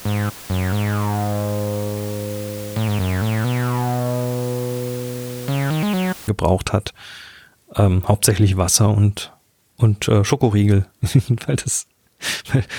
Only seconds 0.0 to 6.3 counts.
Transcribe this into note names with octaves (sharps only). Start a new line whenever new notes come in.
G#2
F#2
G#2
A2
G#2
F#2
A2
B2
C#3
D#3
G#3
F#3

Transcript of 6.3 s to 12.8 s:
gebraucht hat. Ähm, hauptsächlich Wasser und, und äh, Schokoriegel, weil das, weil,